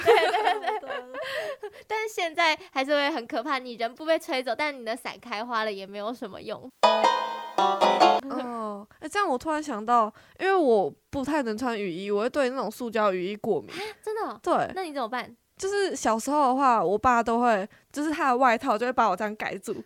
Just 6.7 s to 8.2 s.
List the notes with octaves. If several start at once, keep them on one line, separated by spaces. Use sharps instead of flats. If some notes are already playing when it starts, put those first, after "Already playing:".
A3 B4 D#5 G#5
B4 C5 A#5
G3 F#4
F#3 G#3 C4 A4 B4
G#3 F4 A4 C#5 F#5